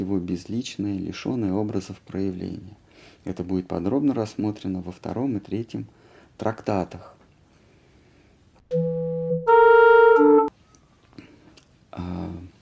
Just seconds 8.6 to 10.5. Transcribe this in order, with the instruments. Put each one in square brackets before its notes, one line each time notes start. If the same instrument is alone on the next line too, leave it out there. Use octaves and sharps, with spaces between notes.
[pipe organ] E3
[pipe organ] A4 [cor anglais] A#4
[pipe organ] D4 A4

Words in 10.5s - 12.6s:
А,